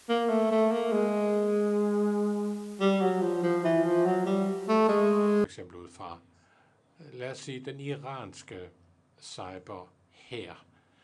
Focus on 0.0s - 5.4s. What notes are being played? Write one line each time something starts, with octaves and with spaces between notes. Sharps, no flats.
A#3
A3
A3
A#3
G#3
G3
F#3
F3
F3
E3
F3
F#3
G3
A3
G#3